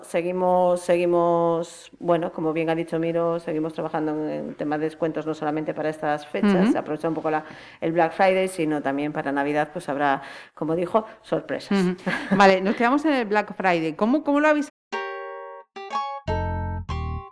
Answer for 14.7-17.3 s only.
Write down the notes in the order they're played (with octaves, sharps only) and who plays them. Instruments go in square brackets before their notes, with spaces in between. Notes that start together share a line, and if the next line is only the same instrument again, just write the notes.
[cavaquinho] G4 A#4 C#5
G4
C#5 G#5 C#6
[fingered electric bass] F1 [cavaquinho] D#4 A4
[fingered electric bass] D#1 [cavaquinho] G4 C6 C#6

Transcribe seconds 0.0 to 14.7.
seguimos, seguimos, bueno, como bien ha dicho Miro, seguimos trabajando en, temas de descuentos no solamente para estas fechas, Ujú. aprovechar un poco la, el Black Friday, sino también para Navidad, pues habrá, como dijo, sorpresas. Vale, nos quedamos en el Black Friday. ¿Cómo, cómo lo habéis